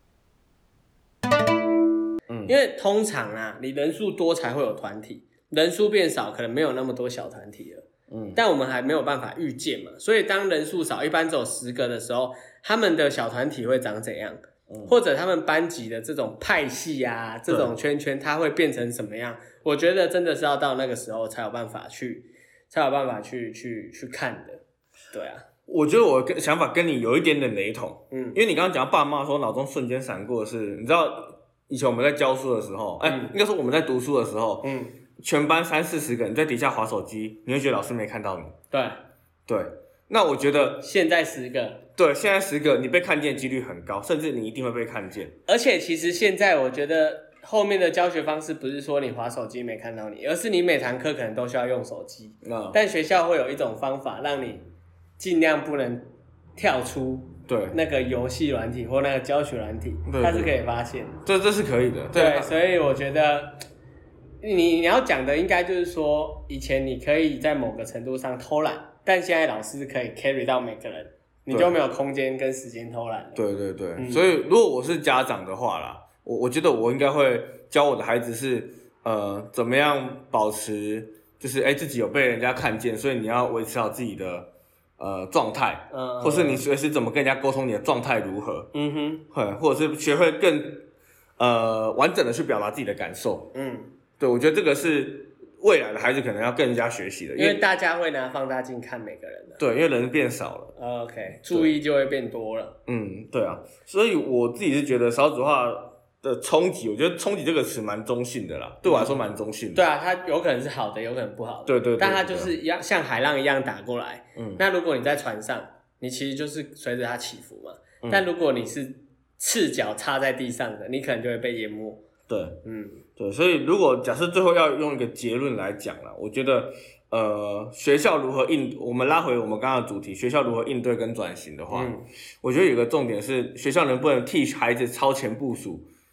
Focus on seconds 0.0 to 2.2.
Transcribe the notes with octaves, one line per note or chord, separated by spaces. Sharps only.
B3
D4
A3
E4